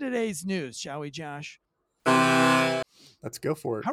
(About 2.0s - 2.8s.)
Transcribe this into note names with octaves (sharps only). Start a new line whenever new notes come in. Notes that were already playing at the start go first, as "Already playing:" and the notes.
C3 E3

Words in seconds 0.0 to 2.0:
today's news, shall we, Josh?